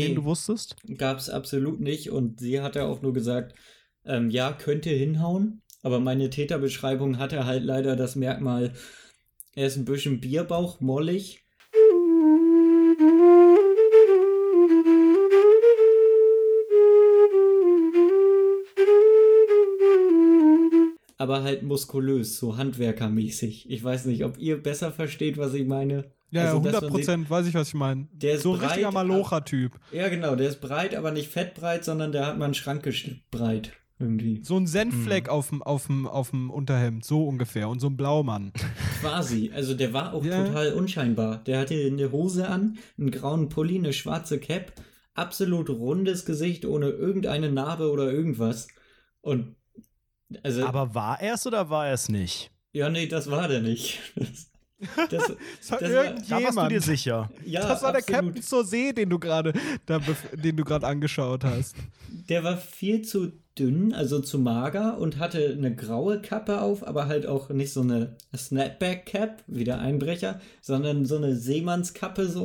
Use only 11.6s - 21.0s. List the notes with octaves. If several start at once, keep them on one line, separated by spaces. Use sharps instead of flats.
A4
F4
E4
D#4
E4
D#4
E4
F4
G#4
G4
A4
A4
G4
F#4
G4
F4
E4
E4
G4
G4
G#4
A4
A#4
A4
G#4
G4
F4
E4
F4
G4
G4
G#4
A4
G#4
G4
G4
F#4
E4
D#4
E4
E4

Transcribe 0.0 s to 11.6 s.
denen du wusstest? Gab's absolut nicht und sie hatte auch nur gesagt, ähm, ja, könnte hinhauen, aber meine Täterbeschreibung hatte halt leider das Merkmal, er ist ein bisschen Bierbauch, mollig,